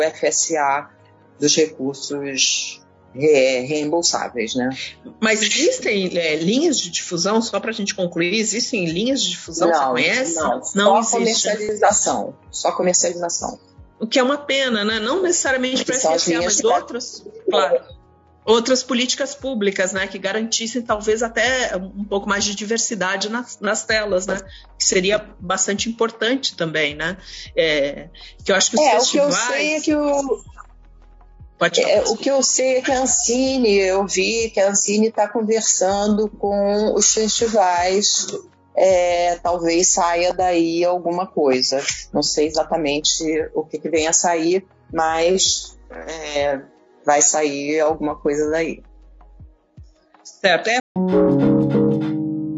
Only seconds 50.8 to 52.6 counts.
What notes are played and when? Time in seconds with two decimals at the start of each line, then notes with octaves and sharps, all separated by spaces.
50.96 F#3
51.12 D#4 G#4 C#5
51.28 C#3
51.42 G#3 D#4 A#4
51.58 C#3
51.74 G#3 D#4 A#4
51.89 D#3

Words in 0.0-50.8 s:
FSA dos recursos reembolsáveis, né? Mas existem é, linhas de difusão, só para a gente concluir, existem linhas de difusão, não, você conhece? Não, não só existe. comercialização, só comercialização. O que é uma pena, né? Não necessariamente para FSA, mas outras, claro, outras políticas públicas, né? Que garantissem talvez até um pouco mais de diversidade nas, nas telas, né? Que seria bastante importante também, né? É, que eu acho que os é, festivais... O que eu sei é que o, é, o que eu sei é que a Ancine, eu vi que a Ancine está conversando com os festivais, é, talvez saia daí alguma coisa. Não sei exatamente o que, que vem a sair, mas é, vai sair alguma coisa daí. Certo, é